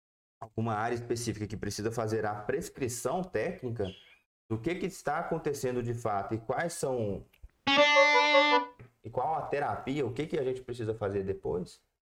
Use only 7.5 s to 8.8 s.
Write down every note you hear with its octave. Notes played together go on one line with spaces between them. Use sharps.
C#4
D4 D5
C#5
B4
C#5
B4